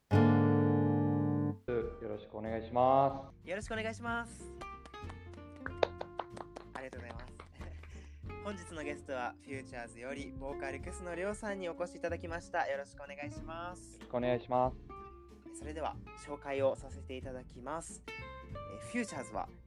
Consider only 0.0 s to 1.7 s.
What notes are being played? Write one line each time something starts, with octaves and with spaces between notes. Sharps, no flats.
G#2 D3 A#3